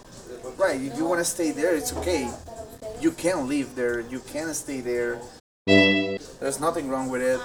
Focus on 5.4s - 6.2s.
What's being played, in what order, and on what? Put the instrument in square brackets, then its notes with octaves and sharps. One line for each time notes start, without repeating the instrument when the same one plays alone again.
[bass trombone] G2 [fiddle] E5